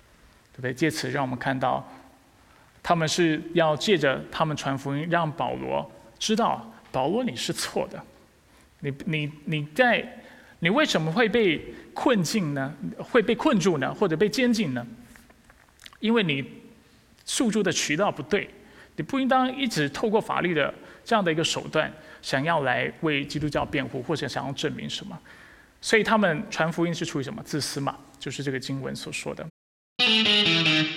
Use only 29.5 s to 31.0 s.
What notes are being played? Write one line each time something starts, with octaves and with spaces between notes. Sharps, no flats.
B3
A3
G#3
E3
D#3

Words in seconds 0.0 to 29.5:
对不对？借此让我们看到。他们是要借着他们传福音，让保罗知道，保罗你是错的，你你你在你为什么会被困境呢？会被困住呢？或者被监禁呢？因为你诉诸的渠道不对，你不应当一直透过法律的这样的一个手段，想要来为基督教辩护，或者想要证明什么。所以他们传福音是出于什么自私嘛？就是这个经文所说的。